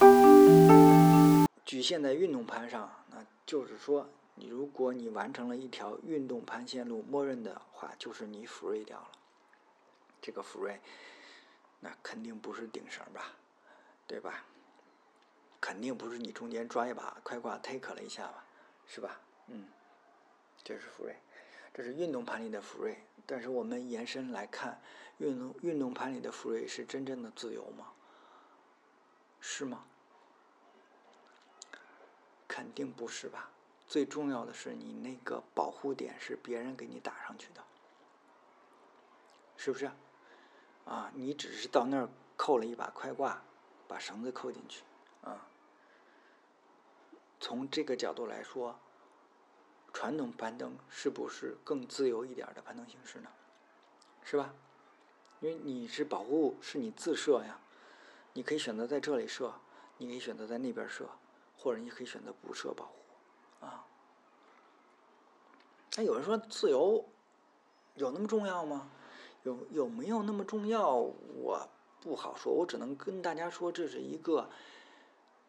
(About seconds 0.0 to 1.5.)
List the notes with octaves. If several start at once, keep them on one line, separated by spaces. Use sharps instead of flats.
B3 G4
D4
E3
D4 A4
E3
D4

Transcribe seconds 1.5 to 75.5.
局限在运动攀上，那就是说。你如果你完成了一条运动攀线路，默认的话就是你 free 掉了。这个 free，那肯定不是顶绳吧，对吧？肯定不是你中间抓一把快挂 take 了一下吧，是吧？嗯，这是福瑞这是运动盘里的福瑞。但是我们延伸来看，运动运动盘里的福瑞是真正的自由吗？是吗？肯定不是吧。最重要的是，你那个保护点是别人给你打上去的，是不是？啊，你只是到那儿扣了一把快挂，把绳子扣进去，啊。从这个角度来说，传统攀登是不是更自由一点的攀登形式呢？是吧？因为你是保护，是你自设呀，你可以选择在这里设，你可以选择在那边设，或者你可以选择不设保护。啊，那有人说自由有那么重要吗？有有没有那么重要？我不好说，我只能跟大家说，这是一个